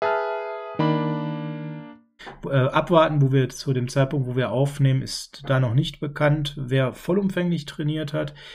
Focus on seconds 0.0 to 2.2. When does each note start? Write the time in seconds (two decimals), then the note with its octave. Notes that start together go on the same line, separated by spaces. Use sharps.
0.02 G#4 B4 E5 A5 F6
0.79 D#3 A#3 D4 B5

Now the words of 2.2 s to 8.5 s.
äh, abwarten, wo wir zu dem Zeitpunkt, wo wir aufnehmen, ist da noch nicht bekannt, wer vollumfänglich trainiert hat.